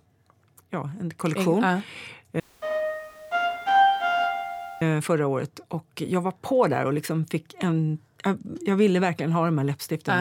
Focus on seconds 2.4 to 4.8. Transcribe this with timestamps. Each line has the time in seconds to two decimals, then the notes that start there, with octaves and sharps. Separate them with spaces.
2.63 D#5
3.32 F5
3.67 G5
4.02 F5